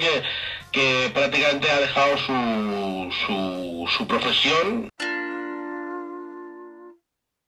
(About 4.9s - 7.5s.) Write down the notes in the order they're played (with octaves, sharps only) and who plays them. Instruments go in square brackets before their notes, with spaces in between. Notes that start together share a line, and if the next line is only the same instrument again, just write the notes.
[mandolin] A#3 D4 [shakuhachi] F4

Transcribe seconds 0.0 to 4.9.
que, que prácticamente ha dejado su, su, su profesión,